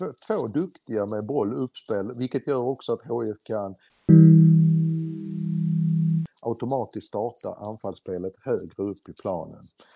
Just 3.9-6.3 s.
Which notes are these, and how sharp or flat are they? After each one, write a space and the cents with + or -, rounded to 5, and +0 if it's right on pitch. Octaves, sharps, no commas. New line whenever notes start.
E3 -35 G3 +0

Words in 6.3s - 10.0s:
automatiskt starta anfallsspelet högre upp i planen.